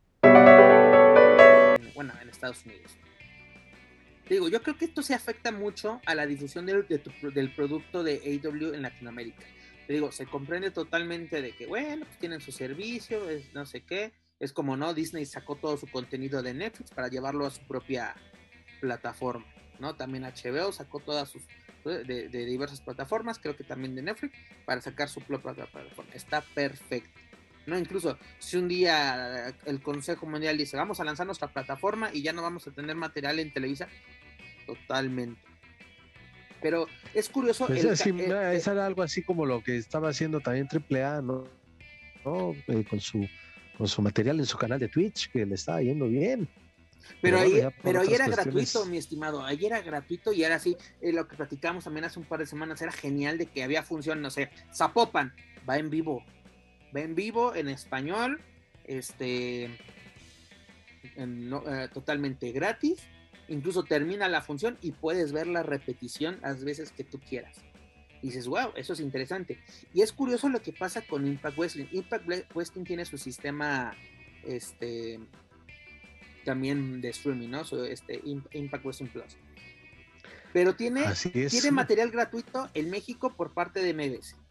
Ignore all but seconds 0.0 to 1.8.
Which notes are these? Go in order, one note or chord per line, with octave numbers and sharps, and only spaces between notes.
B2 G3 C#5 E5
D5 F#5
C#5 E5
G4 B4
A4 C#5
A4 C#5
B4 D5
C#5 E5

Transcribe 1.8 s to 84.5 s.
bueno, en Estados Unidos. Digo, yo creo que esto se afecta mucho a la difusión del, producto de AW en Latinoamérica te digo, se comprende totalmente de que, bueno, pues tienen su servicio, es no sé qué. Es como, ¿no? Disney sacó todo su contenido de Netflix para llevarlo a su propia plataforma, ¿no? También HBO sacó todas sus, de, diversas plataformas, creo que también de Netflix, para sacar su propia plataforma. Está perfecto. ¿No? Incluso si un día el Consejo Mundial dice, vamos a lanzar nuestra plataforma y ya no vamos a tener material en Televisa, totalmente. Pero es curioso. Pues es, era algo así como lo que estaba haciendo también AAA, ¿no? ¿No? Eh, con, su, con su material en su canal de Twitch, que le estaba yendo bien. Pero, ahí, pero ahí era gratuito, mi estimado. Ahí era gratuito y era así. Eh, lo que platicamos también hace un par de semanas era genial de que había función, no sé, Zapopan, va en vivo. Va en vivo, en español, este. Eh, totalmente gratis incluso termina la función y puedes ver la repetición las veces que tú quieras. Y dices, wow, eso es interesante. Y es curioso lo que pasa con Impact Wrestling. Impact Wrestling tiene su sistema, este, también de streaming, ¿no? este Impact Wrestling Plus. Pero tiene, tiene material gratuito en México por parte de MBS,